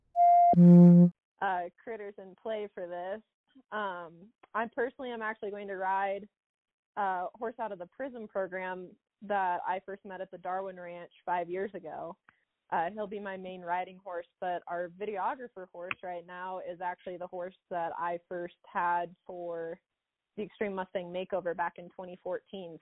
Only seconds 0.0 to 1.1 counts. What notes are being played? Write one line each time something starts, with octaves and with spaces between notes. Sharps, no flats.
F5
F3